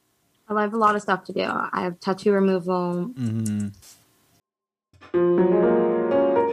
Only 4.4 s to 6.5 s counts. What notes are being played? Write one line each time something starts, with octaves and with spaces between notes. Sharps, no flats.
F3
F#3
G#3
A#3
C#4
A#4